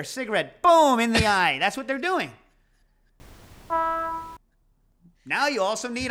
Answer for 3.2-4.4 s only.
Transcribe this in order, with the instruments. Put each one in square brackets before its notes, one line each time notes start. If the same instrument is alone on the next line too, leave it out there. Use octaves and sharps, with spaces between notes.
[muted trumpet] E4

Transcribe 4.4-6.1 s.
Now you also need